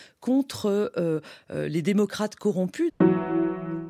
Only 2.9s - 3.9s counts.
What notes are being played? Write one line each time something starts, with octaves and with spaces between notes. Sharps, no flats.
E3 F#3 F#4